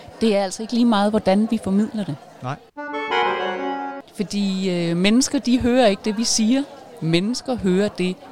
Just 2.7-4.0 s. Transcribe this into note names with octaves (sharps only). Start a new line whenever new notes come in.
D4
A4 C#6
F#4 A#4 F#5 G#5 B5 C6
G3 C5
F#4 C#5
C#4